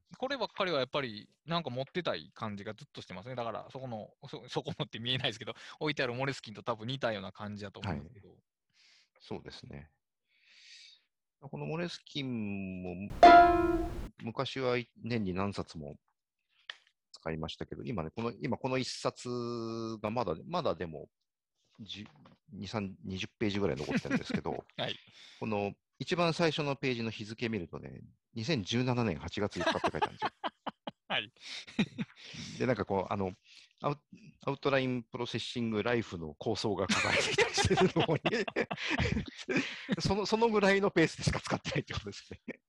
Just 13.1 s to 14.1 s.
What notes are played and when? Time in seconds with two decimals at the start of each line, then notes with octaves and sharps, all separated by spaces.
13.23 E4 F4 F5